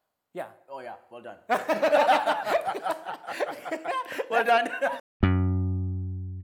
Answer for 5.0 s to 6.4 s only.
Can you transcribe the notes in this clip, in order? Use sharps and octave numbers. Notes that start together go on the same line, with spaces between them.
F#2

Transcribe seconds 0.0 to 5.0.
Yeah. Oh yeah, well done. well done.